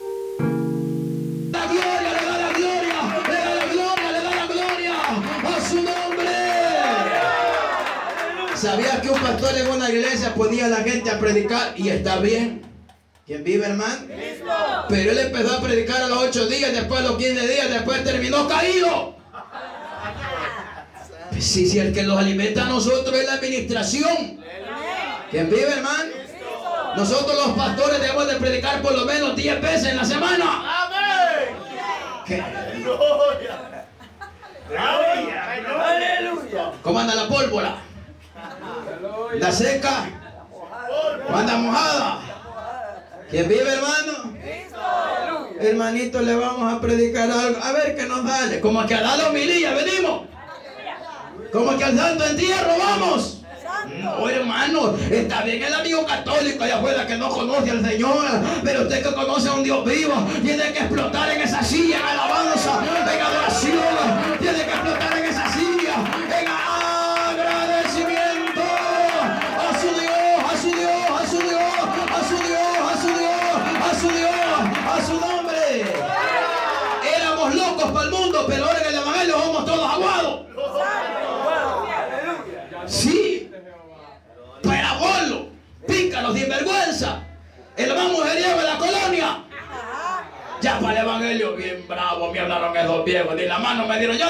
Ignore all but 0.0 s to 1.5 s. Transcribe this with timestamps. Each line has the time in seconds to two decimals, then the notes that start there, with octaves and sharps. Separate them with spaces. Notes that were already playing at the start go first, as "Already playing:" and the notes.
Already playing: G4 A#4
0.39 C#3 E3 A#3